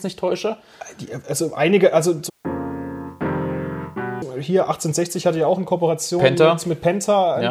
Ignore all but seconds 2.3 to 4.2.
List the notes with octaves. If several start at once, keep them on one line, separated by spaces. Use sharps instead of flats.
F2 C#3 F3 A#3
F2 C3 D#3 G3 C4
B2 G3